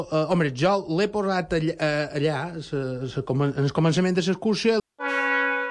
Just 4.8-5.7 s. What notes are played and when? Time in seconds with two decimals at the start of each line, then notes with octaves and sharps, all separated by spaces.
5.00 C#4 B4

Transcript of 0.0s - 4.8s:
Eh, home, jo l'he posat allà, eh, allà sa, comen- en el començament de l'excursió